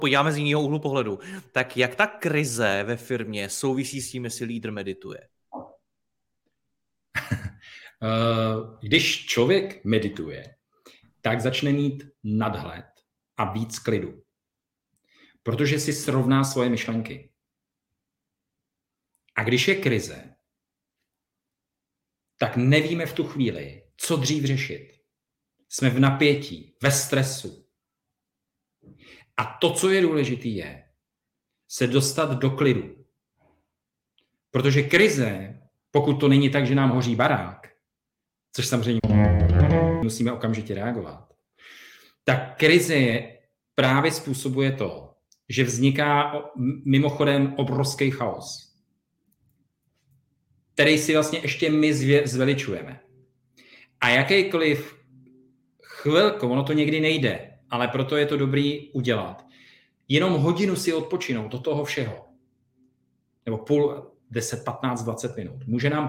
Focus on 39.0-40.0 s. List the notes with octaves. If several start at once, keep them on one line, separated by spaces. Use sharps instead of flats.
A2
G#2
F2
E2
F2
D3
E3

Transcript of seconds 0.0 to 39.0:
podíváme z jiného úhlu pohledu, tak jak ta krize ve firmě souvisí s tím, jestli lídr medituje? Eh, když člověk medituje, tak začne mít nadhled a víc klidu. Protože si srovná svoje myšlenky. A když je krize, tak nevíme v tu chvíli, co dřív řešit. Jsme v napětí, ve stresu. A to, co je důležité, je se dostat do klidu. Protože krize, pokud to není tak, že nám hoří barák, což samozřejmě